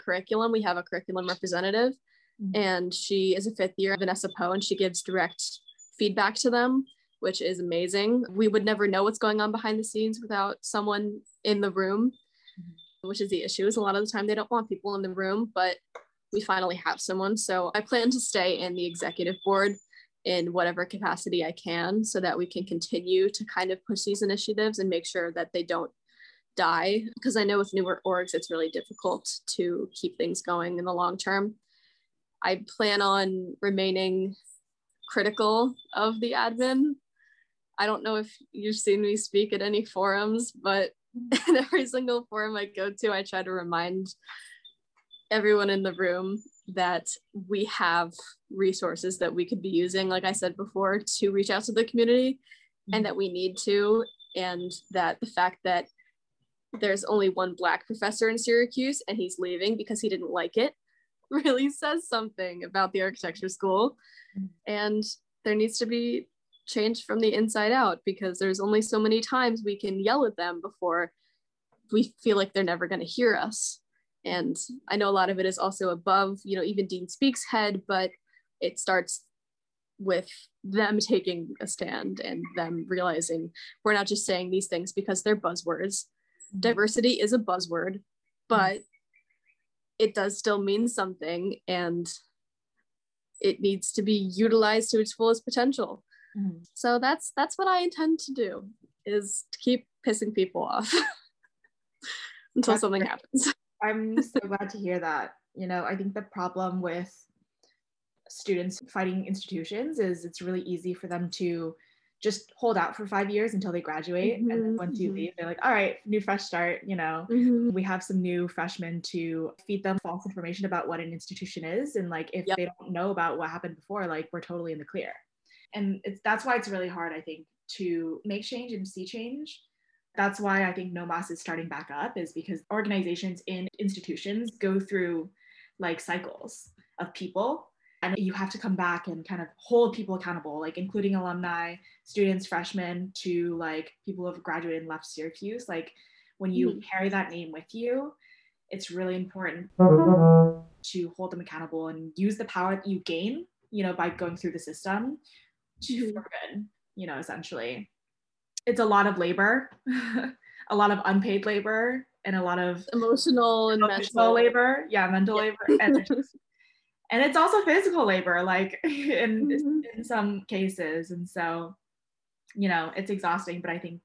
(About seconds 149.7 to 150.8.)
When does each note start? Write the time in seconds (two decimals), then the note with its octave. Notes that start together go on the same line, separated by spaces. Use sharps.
149.80 F#3
149.88 D#3
149.97 E4
150.06 F#3
150.15 E3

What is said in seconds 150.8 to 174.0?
to hold them accountable and use the power that you gain, you know, by going through the system to mm-hmm. for good, you know, essentially. It's a lot of labor. a lot of unpaid labor and a lot of emotional and mental labor. Yeah, mental yeah. labor. And, and it's also physical labor, like in, mm-hmm. in some cases. And so, you know, it's exhausting, but I think